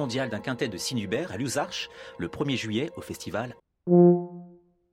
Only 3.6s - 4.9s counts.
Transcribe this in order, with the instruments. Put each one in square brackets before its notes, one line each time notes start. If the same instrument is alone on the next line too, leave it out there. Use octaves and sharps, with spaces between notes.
[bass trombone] F3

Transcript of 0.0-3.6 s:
mondiale d'un quintet de Sinubert à Lusarches le 1er juillet au festival